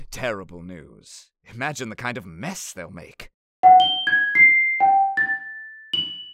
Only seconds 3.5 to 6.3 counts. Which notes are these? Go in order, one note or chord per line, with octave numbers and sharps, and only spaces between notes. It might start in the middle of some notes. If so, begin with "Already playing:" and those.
F#5
G7
G#6
C7
G5
A6
F#7